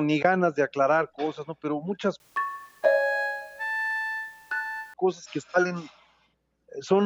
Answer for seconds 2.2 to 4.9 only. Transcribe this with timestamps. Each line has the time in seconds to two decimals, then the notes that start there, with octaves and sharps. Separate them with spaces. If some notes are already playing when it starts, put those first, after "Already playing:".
2.36 C#6 A6
2.84 C#5 D#5 E5 G#5
3.60 A5
4.51 A5 F#6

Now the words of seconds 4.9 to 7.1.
cosas que salen son